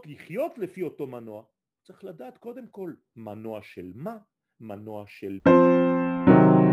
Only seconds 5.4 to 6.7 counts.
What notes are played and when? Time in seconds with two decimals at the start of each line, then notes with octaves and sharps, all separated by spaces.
5.46 F3 C4 C5
6.27 C3 D#3 F#3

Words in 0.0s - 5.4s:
לחיות לפי אותו מנוע צריך לדעת קודם כל מנוע של מה, מנוע של